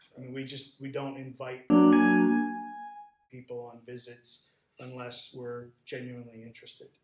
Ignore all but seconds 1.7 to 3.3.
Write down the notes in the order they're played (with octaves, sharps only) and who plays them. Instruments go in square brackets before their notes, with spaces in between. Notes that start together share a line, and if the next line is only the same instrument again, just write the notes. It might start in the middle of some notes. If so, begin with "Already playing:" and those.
Already playing: [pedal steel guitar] F#3 A#3 D4
G#5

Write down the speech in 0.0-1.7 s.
I mean, we just we don't invite